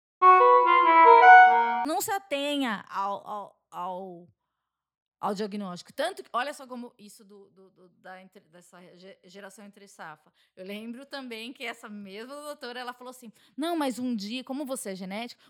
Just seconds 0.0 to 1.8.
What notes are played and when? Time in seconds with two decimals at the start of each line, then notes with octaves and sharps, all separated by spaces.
0.22 F#4
0.40 B4
0.66 F4
0.85 E4
1.06 A#4
1.22 F#5
1.49 A#3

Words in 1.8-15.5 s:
não se atenha ao, ao, ao, ao diagnóstico. Tanto que, olha só como isso do, do, do, da, dessa geração entre safa. Eu lembro também que essa mesma doutora, ela falou assim, não, mas um dia, como você é genético,